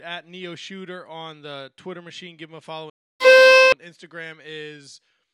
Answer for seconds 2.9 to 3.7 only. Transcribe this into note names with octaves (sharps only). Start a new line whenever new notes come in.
C5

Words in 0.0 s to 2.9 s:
At Neo Shooter on the Twitter machine, give him a follow.